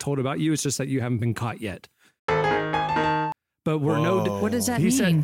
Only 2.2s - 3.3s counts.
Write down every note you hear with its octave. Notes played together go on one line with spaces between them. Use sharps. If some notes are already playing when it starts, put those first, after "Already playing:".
G#1 A4
G#4
D#3
G#1 G#5
A5
D#3
A5